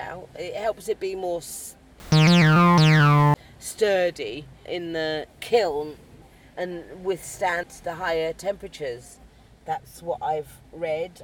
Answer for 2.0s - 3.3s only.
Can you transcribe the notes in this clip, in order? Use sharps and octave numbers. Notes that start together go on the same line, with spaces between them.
D#3
F3
D#3
F3
D#3
D3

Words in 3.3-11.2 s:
sturdy in the kiln and withstand the higher temperatures. That's what I've read.